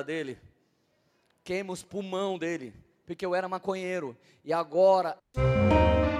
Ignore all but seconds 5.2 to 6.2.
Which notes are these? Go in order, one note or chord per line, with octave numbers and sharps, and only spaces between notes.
C2 C3 C4
F#2 G#3
D#2 D#4
D4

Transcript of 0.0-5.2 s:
dele, queima os pulmão dele, porque eu era maconheiro, e agora